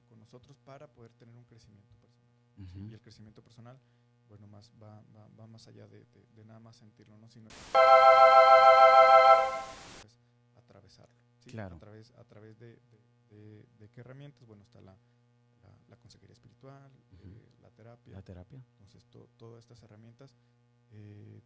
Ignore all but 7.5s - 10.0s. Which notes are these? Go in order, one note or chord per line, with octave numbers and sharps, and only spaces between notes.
C5 E5 G5 C6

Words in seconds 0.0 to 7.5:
con nosotros para poder tener un crecimiento personal. Y el crecimiento personal, bueno, más va, va, va más allá de, de- de nada más sentirlo, ¿no? sino